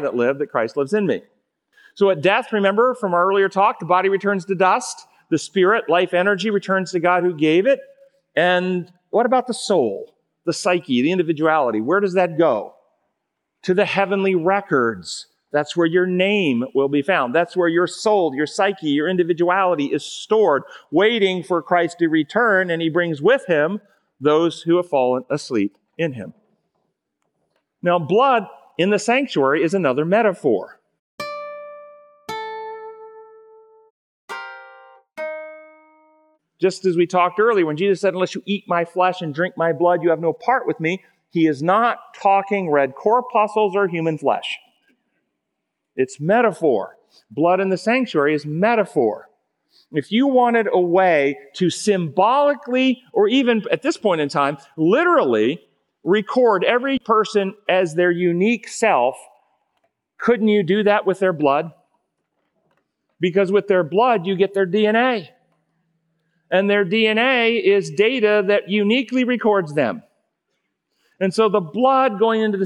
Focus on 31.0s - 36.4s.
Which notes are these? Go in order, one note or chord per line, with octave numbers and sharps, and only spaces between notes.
D5
A4
G4 A#4 C5
D#4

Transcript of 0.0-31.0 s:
that live, that Christ lives in me. So at death, remember from our earlier talk, the body returns to dust, the spirit, life energy returns to God who gave it. And what about the soul, the psyche, the individuality? Where does that go? To the heavenly records that's where your name will be found. That's where your soul, your psyche, your individuality is stored, waiting for Christ to return, and he brings with him those who have fallen asleep in him. Now, blood in the sanctuary is another metaphor.